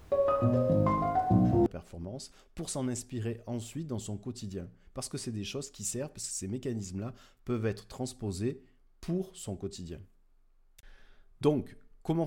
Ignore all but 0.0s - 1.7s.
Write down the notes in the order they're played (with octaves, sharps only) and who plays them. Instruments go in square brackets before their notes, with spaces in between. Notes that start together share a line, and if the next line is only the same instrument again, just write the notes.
[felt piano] C#5
D#6
B2
C5
G#1
C6
F5
F#5
B1
C#2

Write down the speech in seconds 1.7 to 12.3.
performance, pour s'en inspirer ensuite dans son quotidien. Parce que c'est des choses qui servent, parce que ces mécanismes-là peuvent être transposés pour son quotidien. Donc, comment